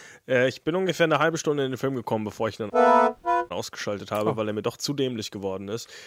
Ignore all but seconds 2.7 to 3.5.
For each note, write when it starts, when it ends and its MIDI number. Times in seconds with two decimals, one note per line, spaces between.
2.74 3.07 58
2.74 3.07 59
2.74 3.07 69
2.74 3.07 71
2.74 3.07 76
3.26 3.40 65
3.26 3.40 71